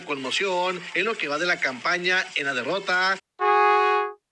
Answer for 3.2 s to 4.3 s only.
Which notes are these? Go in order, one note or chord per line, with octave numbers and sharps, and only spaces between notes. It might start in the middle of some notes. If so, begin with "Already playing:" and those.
F#4 G#4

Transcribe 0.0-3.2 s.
conmoción en lo que va de la campaña en la derrota